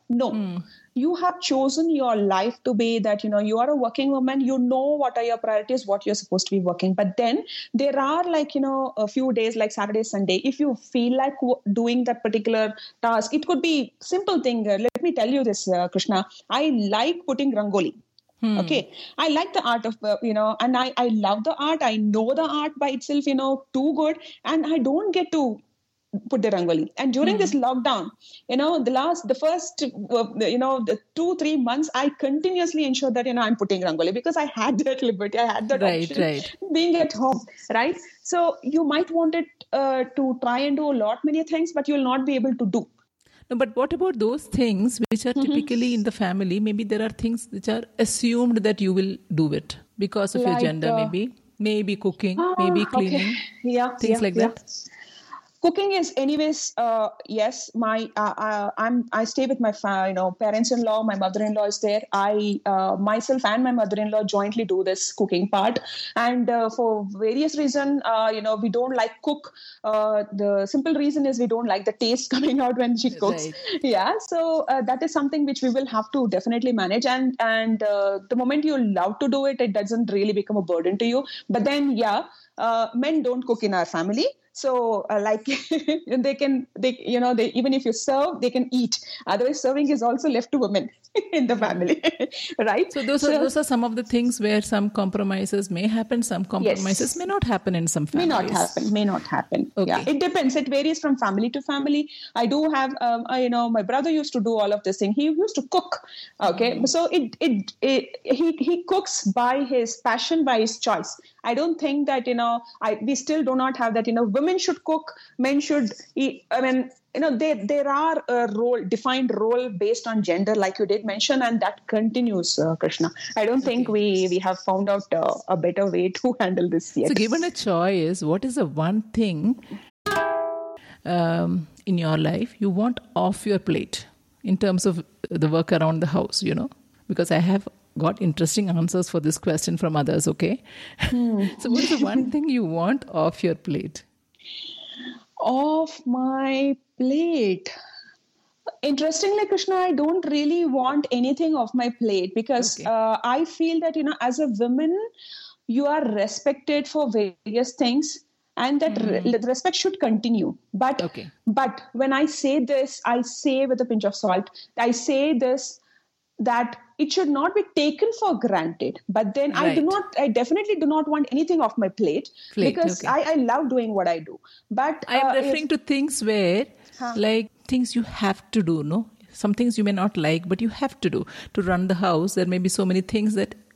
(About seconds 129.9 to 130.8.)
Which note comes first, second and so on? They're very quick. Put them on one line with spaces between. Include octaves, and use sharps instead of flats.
G#4 G4 E4